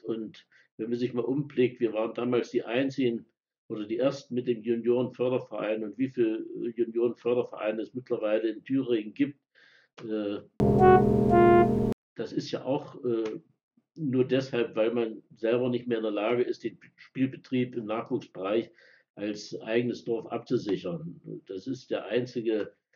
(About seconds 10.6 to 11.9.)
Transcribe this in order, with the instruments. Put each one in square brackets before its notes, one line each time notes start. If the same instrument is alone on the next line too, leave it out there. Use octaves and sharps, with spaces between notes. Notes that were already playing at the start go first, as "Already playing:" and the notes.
Already playing: [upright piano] E1 D#2 C#3
[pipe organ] F#4
F4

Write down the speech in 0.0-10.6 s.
Und wenn man sich mal umblickt, wir waren damals die einzigen oder die ersten mit dem Juniorenförderverein und wie viele Juniorenfördervereine es mittlerweile in Thüringen gibt. Äh,